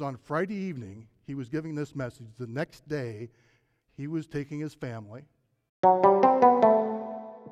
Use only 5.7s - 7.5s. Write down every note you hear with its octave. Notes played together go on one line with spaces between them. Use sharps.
F#3
G3
C4
B3
A3